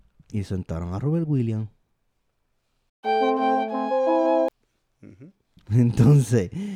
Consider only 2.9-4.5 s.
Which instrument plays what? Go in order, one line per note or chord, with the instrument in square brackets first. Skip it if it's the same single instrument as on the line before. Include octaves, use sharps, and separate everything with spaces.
[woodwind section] A3 [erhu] G5
[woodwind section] C4
[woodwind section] A3 [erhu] G5
[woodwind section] A3
[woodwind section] C4 [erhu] G#5
[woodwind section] C4
E4
C4